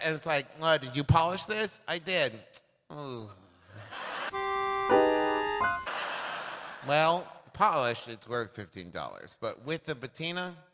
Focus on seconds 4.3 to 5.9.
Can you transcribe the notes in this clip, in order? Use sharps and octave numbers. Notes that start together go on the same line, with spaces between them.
G4 C6 D6
D#4 G4 G#4 B4 A5 A#5
F5 C6 D#6 F#6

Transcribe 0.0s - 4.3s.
And it's like, oh, did you polish this? I did. Ooh.